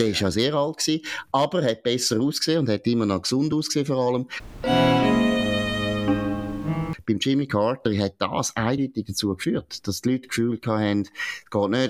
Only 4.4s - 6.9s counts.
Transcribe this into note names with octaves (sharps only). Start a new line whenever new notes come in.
B2 E3 C#4 E4 C5 F#5
G#3 A#3 D#5
G#2
D4
D#3 E3